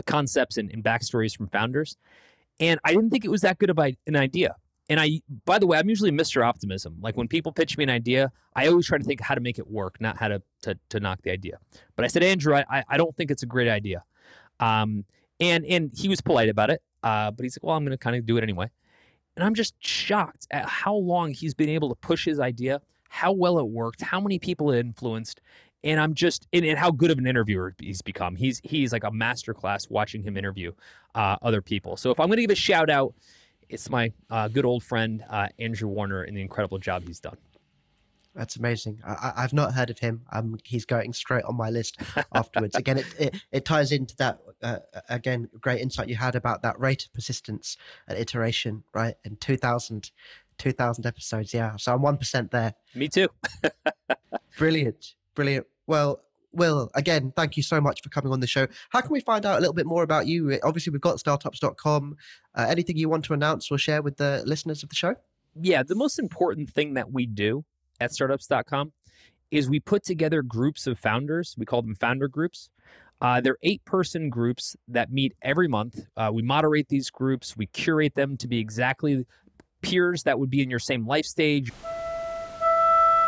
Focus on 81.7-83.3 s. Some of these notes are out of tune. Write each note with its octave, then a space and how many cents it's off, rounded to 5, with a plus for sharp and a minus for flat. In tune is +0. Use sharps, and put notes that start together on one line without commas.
E5 +15
E5 +10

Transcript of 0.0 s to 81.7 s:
concepts and, and backstories from founders. And I didn't think it was that good of an idea. And I, by the way, I'm usually Mr. Optimism. Like when people pitch me an idea, I always try to think how to make it work, not how to to, to knock the idea. But I said, Andrew, I, I don't think it's a great idea. Um, and and he was polite about it. Uh, but he's like, well, I'm going to kind of do it anyway. And I'm just shocked at how long he's been able to push his idea, how well it worked, how many people it influenced. And I'm just, and, and how good of an interviewer he's become. He's he's like a masterclass watching him interview uh, other people. So if I'm going to give a shout out, it's my uh, good old friend uh, Andrew Warner and the incredible job he's done. That's amazing. I, have not heard of him. Um, he's going straight on my list afterwards. again, it, it, it, ties into that, uh, again, great insight you had about that rate of persistence and iteration, right? In 2000, 2000 episodes. Yeah. So I'm 1% there. Me too. brilliant. Brilliant. Well, Wil, again, thank you so much for coming on the show. How can we find out a little bit more about you? Obviously, we've got startups.com. Uh, anything you want to announce or share with the listeners of the show? Yeah, the most important thing that we do at startups.com is we put together groups of founders. We call them founder groups. Uh, they're eight person groups that meet every month. Uh, we moderate these groups, we curate them to be exactly peers that would be in your same life stage,